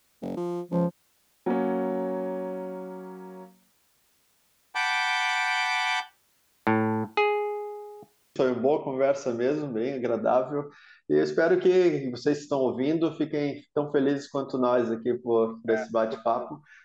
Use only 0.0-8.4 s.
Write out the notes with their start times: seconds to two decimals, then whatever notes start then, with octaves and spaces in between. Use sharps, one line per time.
0.22 F#1
0.37 F3
0.71 C#2 F3
1.46 F#3 A#3 C#4
4.75 F#5 G5 A5 B5 D6 G6
6.67 A2
7.17 G#4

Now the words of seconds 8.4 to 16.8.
Foi uma boa conversa mesmo, bem agradável. E eu espero que vocês que estão ouvindo fiquem tão felizes quanto nós aqui por, por esse bate-papo.